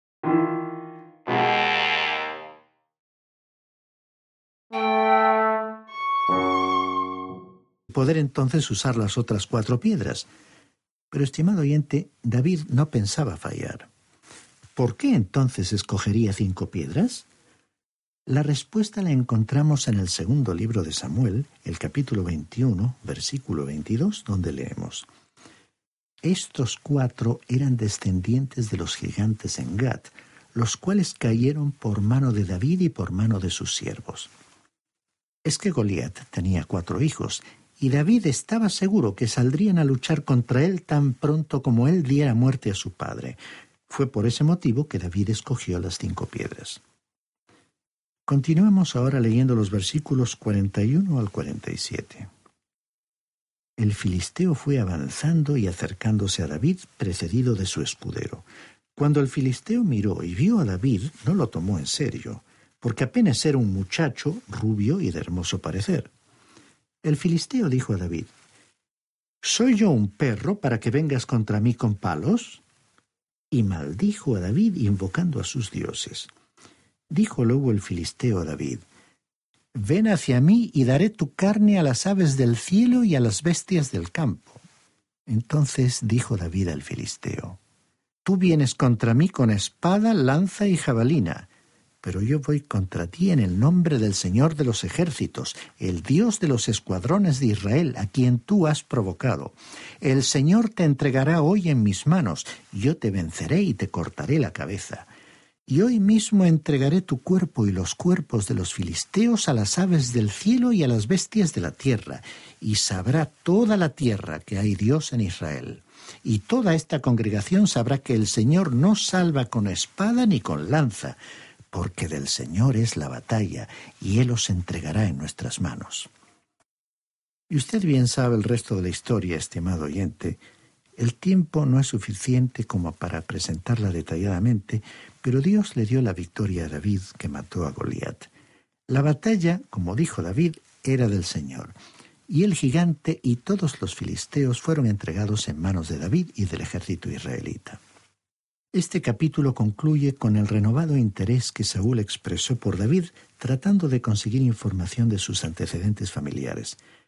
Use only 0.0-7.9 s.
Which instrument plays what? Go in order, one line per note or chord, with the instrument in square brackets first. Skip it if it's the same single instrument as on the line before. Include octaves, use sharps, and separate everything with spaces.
[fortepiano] D#3 E3 F4
[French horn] D#2 [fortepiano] B2 G#3
[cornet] A3 [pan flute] G5
[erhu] C#6
[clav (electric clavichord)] F#2 F#3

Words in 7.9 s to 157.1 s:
poder entonces usar las otras cuatro piedras. Pero, estimado oyente, David no pensaba fallar. ¿Por qué entonces escogería cinco piedras? La respuesta la encontramos en el segundo libro de Samuel, el capítulo 21, versículo 22, donde leemos. Estos cuatro eran descendientes de los gigantes en Gad, los cuales cayeron por mano de David y por mano de sus siervos. Es que Goliat tenía cuatro hijos, y David estaba seguro que saldrían a luchar contra él tan pronto como él diera muerte a su padre. Fue por ese motivo que David escogió las cinco piedras. Continuamos ahora leyendo los versículos 41 al 47. El filisteo fue avanzando y acercándose a David, precedido de su escudero. Cuando el filisteo miró y vio a David, no lo tomó en serio, porque apenas era un muchacho rubio y de hermoso parecer. El filisteo dijo a David, ¿Soy yo un perro para que vengas contra mí con palos? Y maldijo a David invocando a sus dioses. Dijo luego el filisteo a David, Ven hacia mí y daré tu carne a las aves del cielo y a las bestias del campo. Entonces dijo David al filisteo, Tú vienes contra mí con espada, lanza y jabalina, pero yo voy contra ti en el nombre del Señor de los ejércitos, el Dios de los escuadrones de Israel, a quien tú has provocado. El Señor te entregará hoy en mis manos, yo te venceré y te cortaré la cabeza. Y hoy mismo entregaré tu cuerpo y los cuerpos de los filisteos a las aves del cielo y a las bestias de la tierra, y sabrá toda la tierra que hay Dios en Israel. Y toda esta congregación sabrá que el Señor no salva con espada ni con lanza, porque del Señor es la batalla, y Él os entregará en nuestras manos. Y usted bien sabe el resto de la historia, estimado oyente. El tiempo no es suficiente como para presentarla detalladamente, pero Dios le dio la victoria a David que mató a Goliat. La batalla, como dijo David, era del Señor, y el gigante y todos los filisteos fueron entregados en manos de David y del ejército israelita. Este capítulo concluye con el renovado interés que Saúl expresó por David tratando de conseguir información de sus antecedentes familiares.